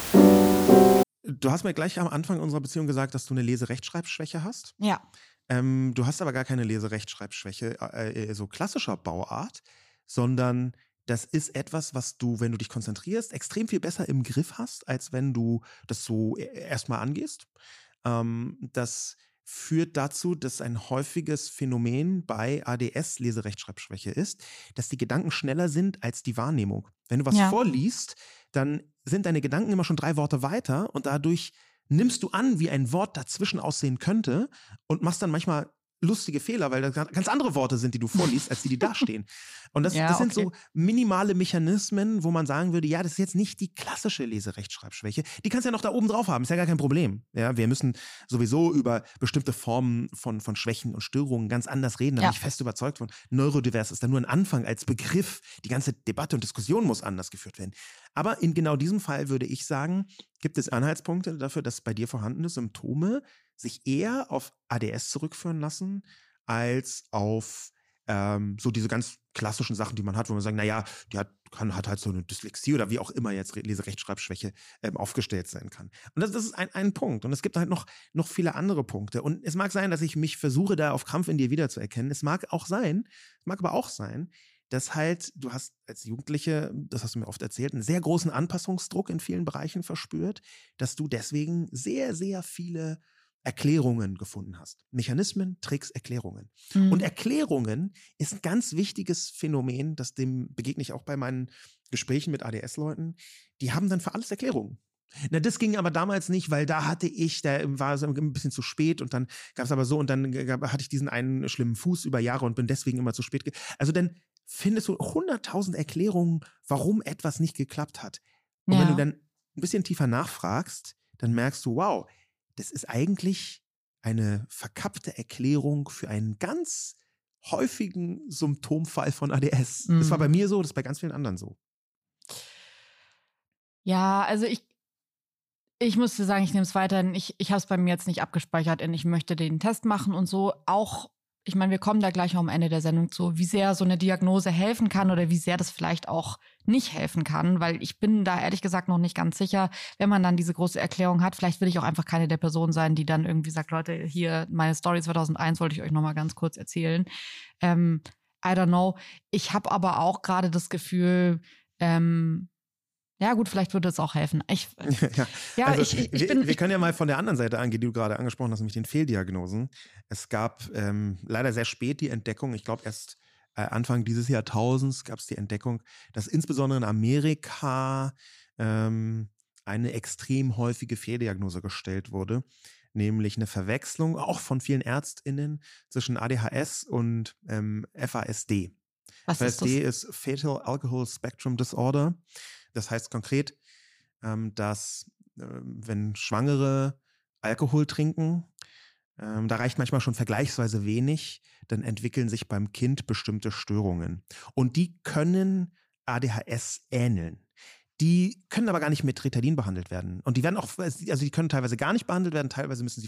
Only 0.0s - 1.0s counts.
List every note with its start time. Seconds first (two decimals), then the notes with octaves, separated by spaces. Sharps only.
0.14 G2 F#3 B3 D4
0.67 B2 G3 C4 F#4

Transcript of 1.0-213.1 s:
Du hast mir gleich am Anfang unserer Beziehung gesagt, dass du eine Leserechtschreibschwäche hast. Ja. Ähm, du hast aber gar keine Leserechtschreibschwäche äh, äh, so klassischer Bauart, sondern das ist etwas, was du, wenn du dich konzentrierst, extrem viel besser im Griff hast, als wenn du das so e-, erstmal angehst. Ähm, das führt dazu, dass ein häufiges Phänomen bei ADS Leserechtschreibschwäche ist, dass die Gedanken schneller sind als die Wahrnehmung. Wenn du was ja. vorliest, dann sind deine Gedanken immer schon drei Worte weiter und dadurch nimmst du an, wie ein Wort dazwischen aussehen könnte und machst dann manchmal lustige Fehler, weil das ganz andere Worte sind, die du vorliest, als die, die da stehen. Und das, ja, das sind okay. so minimale Mechanismen, wo man sagen würde, ja, das ist jetzt nicht die klassische Leserechtschreibschwäche. Die kannst du ja noch da oben drauf haben, ist ja gar kein Problem. Ja, wir müssen sowieso über bestimmte Formen von, von Schwächen und Störungen ganz anders reden. Da ja. bin ich fest überzeugt von. Neurodivers ist da nur ein Anfang als Begriff. Die ganze Debatte und Diskussion muss anders geführt werden. Aber in genau diesem Fall würde ich sagen, gibt es Anhaltspunkte dafür, dass bei dir vorhandene Symptome sich eher auf ADS zurückführen lassen, als auf ähm, so diese ganz klassischen Sachen, die man hat, wo man sagt, na ja, die hat, kann, hat halt so eine Dyslexie oder wie auch immer jetzt Leserechtschreibschwäche ähm, aufgestellt sein kann. Und das, das ist ein, ein Punkt. Und es gibt halt noch, noch viele andere Punkte. Und es mag sein, dass ich mich versuche, da auf Krampf in dir wiederzuerkennen. Es mag auch sein, es mag aber auch sein, dass halt, du hast als Jugendliche, das hast du mir oft erzählt, einen sehr großen Anpassungsdruck in vielen Bereichen verspürt, dass du deswegen sehr, sehr viele Erklärungen gefunden hast. Mechanismen, Tricks, Erklärungen. Mhm. Und Erklärungen ist ein ganz wichtiges Phänomen, das dem begegne ich auch bei meinen Gesprächen mit ADS-Leuten. Die haben dann für alles Erklärungen. Na, das ging aber damals nicht, weil da hatte ich, da war es ein bisschen zu spät und dann gab es aber so und dann hatte ich diesen einen schlimmen Fuß über Jahre und bin deswegen immer zu spät. Also dann findest du hunderttausend Erklärungen, warum etwas nicht geklappt hat. Und ja. wenn du dann ein bisschen tiefer nachfragst, dann merkst du, wow, das ist eigentlich eine verkappte Erklärung für einen ganz häufigen Symptomfall von ADS. Mhm. Das war bei mhm. mir so, das ist bei ganz vielen anderen so. Ja, also ich, ich musste sagen, ich nehme es weiterhin. Ich, ich habe es bei mir jetzt nicht abgespeichert und ich möchte den Test machen und so. Auch ich meine, wir kommen da gleich am Ende der Sendung zu, wie sehr so eine Diagnose helfen kann oder wie sehr das vielleicht auch nicht helfen kann, weil ich bin da ehrlich gesagt noch nicht ganz sicher, wenn man dann diese große Erklärung hat. Vielleicht will ich auch einfach keine der Personen sein, die dann irgendwie sagt, Leute, hier meine Story 2001 wollte ich euch noch mal ganz kurz erzählen. Ähm, I don't know. Ich habe aber auch gerade das Gefühl, ähm, ja, gut, vielleicht würde es auch helfen. Ich, ja, ja also ich, ich, bin. Wir, wir können ja mal von der anderen Seite angehen, die du gerade angesprochen hast, nämlich den Fehldiagnosen. Es gab ähm, leider sehr spät die Entdeckung, ich glaube erst äh, Anfang dieses Jahrtausends gab es die Entdeckung, dass insbesondere in Amerika ähm, eine extrem häufige Fehldiagnose gestellt wurde, nämlich eine Verwechslung auch von vielen ÄrztInnen zwischen ADHS und ähm, FASD. Was FASD ist, ist Fatal Alcohol Spectrum Disorder. Das heißt konkret, ähm, dass äh, wenn Schwangere Alkohol trinken, ähm, da reicht manchmal schon vergleichsweise wenig, dann entwickeln sich beim Kind bestimmte Störungen. Und die können ADHS ähneln. Die können aber gar nicht mit Ritalin behandelt werden. Und die werden auch, also die können teilweise gar nicht behandelt werden, teilweise müssen sie